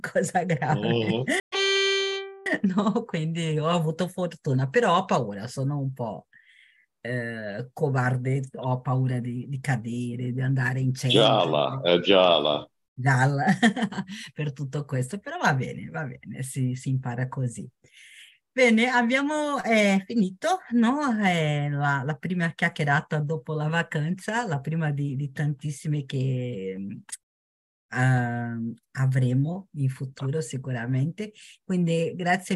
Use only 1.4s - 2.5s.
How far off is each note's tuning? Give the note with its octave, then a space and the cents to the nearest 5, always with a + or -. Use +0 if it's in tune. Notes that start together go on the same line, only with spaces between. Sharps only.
G4 -5